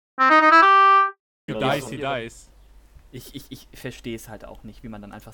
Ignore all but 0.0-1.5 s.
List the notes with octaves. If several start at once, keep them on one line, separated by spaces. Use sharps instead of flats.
C4
D#4
D#4
E4
G4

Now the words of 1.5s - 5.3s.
you noch- he dies. Ich, ich, ich verstehe es halt auch nicht, wie man dann einfach